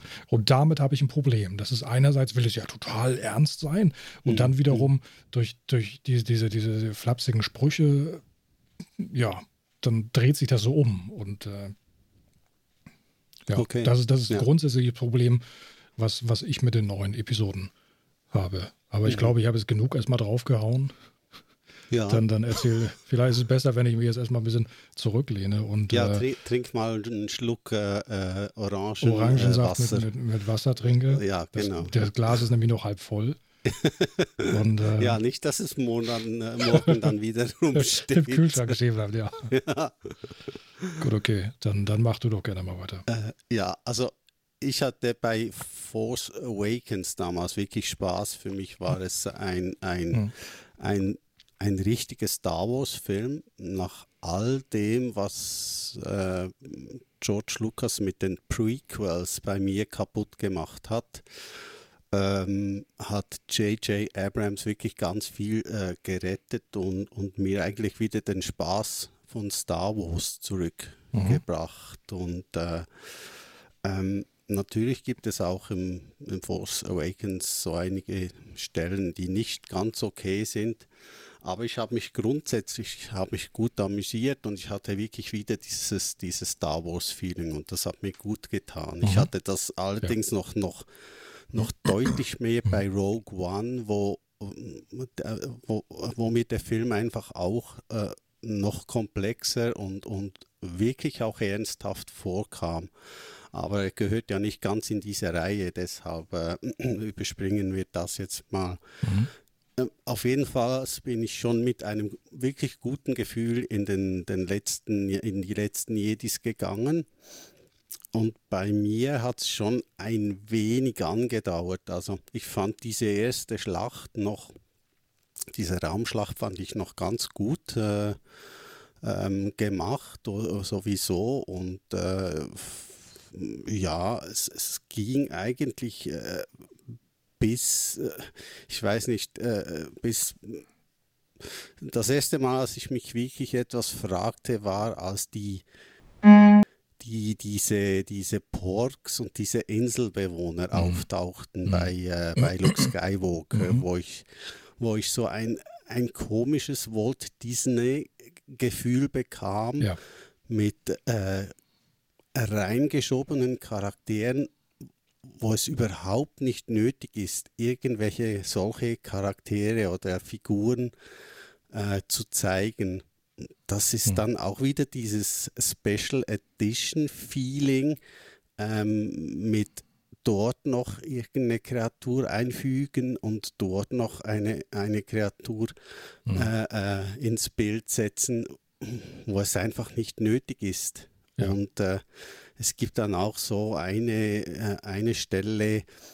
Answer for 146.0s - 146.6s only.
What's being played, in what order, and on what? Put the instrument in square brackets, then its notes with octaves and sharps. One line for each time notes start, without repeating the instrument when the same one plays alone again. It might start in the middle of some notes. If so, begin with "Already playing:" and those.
[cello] G#3